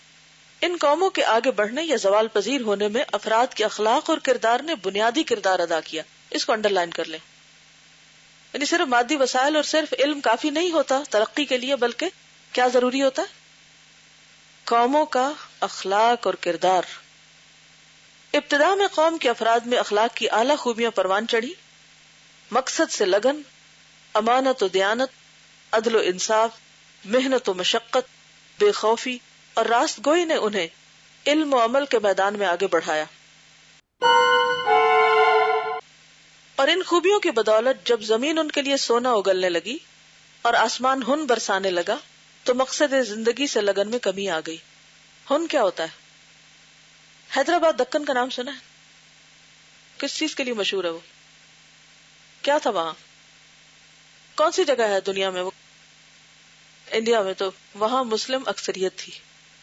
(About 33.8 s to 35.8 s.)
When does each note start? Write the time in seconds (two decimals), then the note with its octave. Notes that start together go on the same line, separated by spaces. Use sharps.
34.02 B4 A#5 C6 F6 F#6
34.66 A4 F5 F#5 G#5 C6